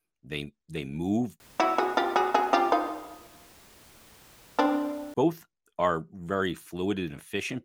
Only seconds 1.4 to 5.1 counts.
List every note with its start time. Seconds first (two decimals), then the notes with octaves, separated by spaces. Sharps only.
1.60 E4 F#4
1.78 F#4 G#4
1.97 F4 G4
2.16 F#4 G#4
2.34 F#4 G#4
2.53 F4 G4
2.72 D#4 F4
4.59 C4 D4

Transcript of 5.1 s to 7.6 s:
Both are very fluid and efficient.